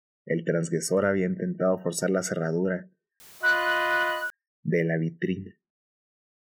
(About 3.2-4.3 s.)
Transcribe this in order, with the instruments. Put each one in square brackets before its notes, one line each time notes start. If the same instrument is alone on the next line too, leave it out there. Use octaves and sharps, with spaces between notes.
[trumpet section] F4 D#5 B5 [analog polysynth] F#6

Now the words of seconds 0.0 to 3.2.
el transgresor había intentado forzar la cerradura